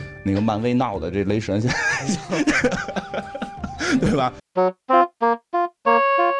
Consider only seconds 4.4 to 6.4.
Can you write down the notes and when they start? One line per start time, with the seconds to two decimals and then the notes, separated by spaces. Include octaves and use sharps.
4.57 F#3
4.89 C4 F4
5.22 A#3
5.54 F4
5.86 A#3 C#5
6.18 F4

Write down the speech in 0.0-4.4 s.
那个漫威闹的这雷神， 现在对吧？